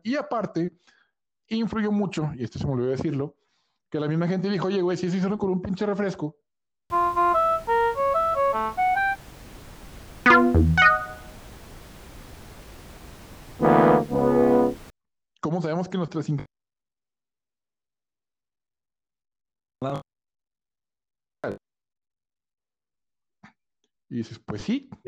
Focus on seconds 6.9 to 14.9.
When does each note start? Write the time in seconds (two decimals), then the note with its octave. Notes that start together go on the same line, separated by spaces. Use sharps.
6.92 F4
7.16 F4
7.34 E5
7.68 A#4
7.97 C#5
8.14 E5
8.36 C#5
8.53 A3
8.78 F#5
8.96 G5
10.26 B3 F4
10.55 E2
10.78 D#5 F#5
13.62 D2 E3 A#3 B3
14.11 C#2 B3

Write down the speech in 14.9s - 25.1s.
¿cómo sabemos que nuestras Y dices, pues sí,